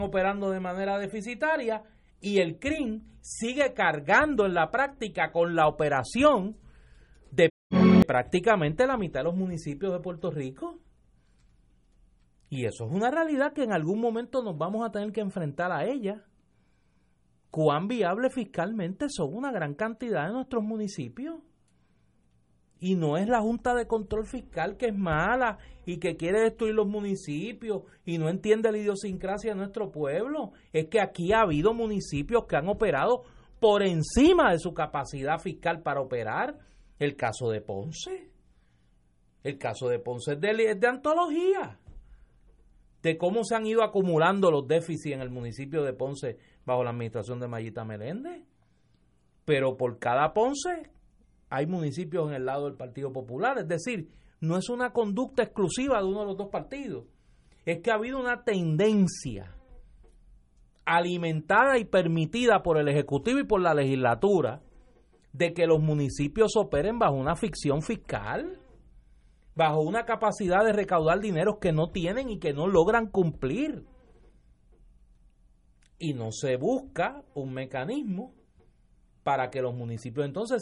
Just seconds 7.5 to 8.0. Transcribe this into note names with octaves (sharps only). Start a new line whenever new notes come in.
F#2 C#3 F#3 A3 C4 C#6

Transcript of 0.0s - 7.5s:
operando de manera deficitaria y el CRIM sigue cargando en la práctica con la operación de